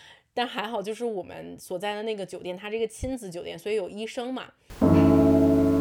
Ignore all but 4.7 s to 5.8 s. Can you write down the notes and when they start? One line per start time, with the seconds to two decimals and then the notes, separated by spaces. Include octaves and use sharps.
4.81 F#2 E3 A3 D#4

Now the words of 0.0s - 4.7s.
但还好，就是我们所在的那个酒店，它这个亲子酒店，所以有医生嘛。